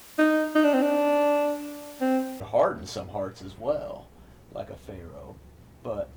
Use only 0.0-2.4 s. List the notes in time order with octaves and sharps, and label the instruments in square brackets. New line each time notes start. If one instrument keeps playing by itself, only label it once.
[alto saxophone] D#4
D#4
D4
C4
D4
C4